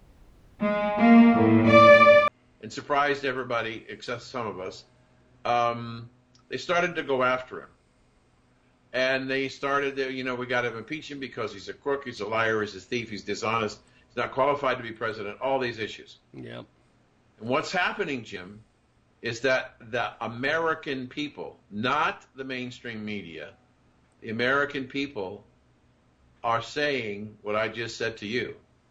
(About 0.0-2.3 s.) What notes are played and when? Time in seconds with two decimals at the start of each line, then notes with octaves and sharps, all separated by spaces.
0.62 G#3
0.98 A#3
1.33 A2
1.67 D5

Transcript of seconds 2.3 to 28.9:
and surprised everybody except some of us, um, they started to go after him. And they started you know, we got to impeach him because he's a crook, he's a liar, he's a thief, he's dishonest, he's not qualified to be president, all these issues. Yeah. And what's happening, Jim, is that the American people, not the mainstream media, the American people are saying what I just said to you.